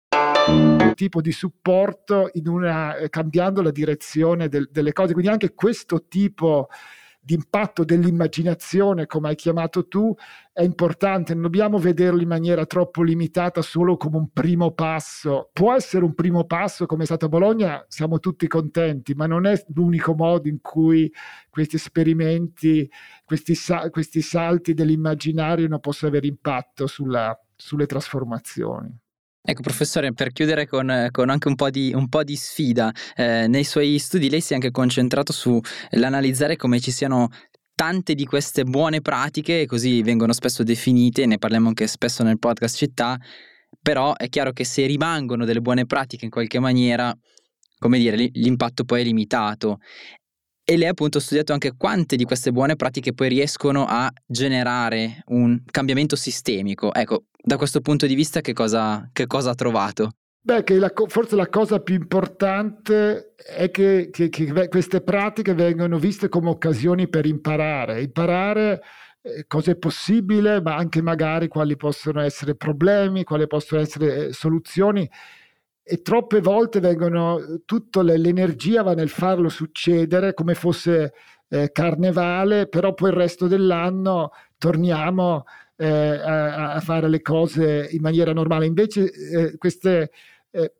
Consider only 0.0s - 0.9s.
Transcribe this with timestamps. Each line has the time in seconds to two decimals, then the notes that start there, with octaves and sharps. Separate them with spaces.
0.12 D3
0.35 D5
0.47 D#2
0.80 A2 F#3